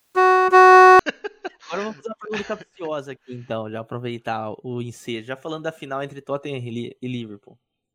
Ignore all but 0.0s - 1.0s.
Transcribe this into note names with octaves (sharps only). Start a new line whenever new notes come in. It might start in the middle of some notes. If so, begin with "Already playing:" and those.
F#4
F#4